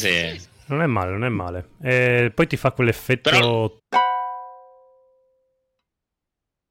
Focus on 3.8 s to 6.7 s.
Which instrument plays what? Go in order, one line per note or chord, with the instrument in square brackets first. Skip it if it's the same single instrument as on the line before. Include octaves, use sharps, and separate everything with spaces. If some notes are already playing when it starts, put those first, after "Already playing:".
[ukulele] C5 F#5 B5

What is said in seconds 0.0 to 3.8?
sì. Non è male, non è male. E poi ti fa quell'effetto Però...